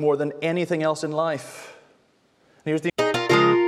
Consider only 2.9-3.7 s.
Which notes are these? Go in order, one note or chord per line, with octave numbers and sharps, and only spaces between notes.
D#4 G#4
F4 A#4
C#3 F3 G#3 F4 A#4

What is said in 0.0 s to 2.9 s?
more than anything else in life. And here's the